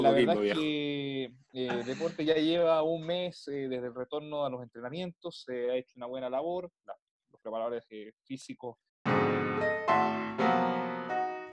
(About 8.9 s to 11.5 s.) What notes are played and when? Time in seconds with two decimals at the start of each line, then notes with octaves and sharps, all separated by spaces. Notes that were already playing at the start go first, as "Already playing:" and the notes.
9.06 F2 G#2 B2 D3 G#3
9.57 A4 D#5
9.88 G#1 A2 F#4 E5 A5 C6
10.38 C3 F3 F#3 A#3 B3
11.09 D#4 F#4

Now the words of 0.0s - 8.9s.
la Coquimbo, verdad es que eh, Deporte ya lleva un mes eh, desde el retorno a los entrenamientos, se ha hecho una buena labor, la- los preparadores eh, físicos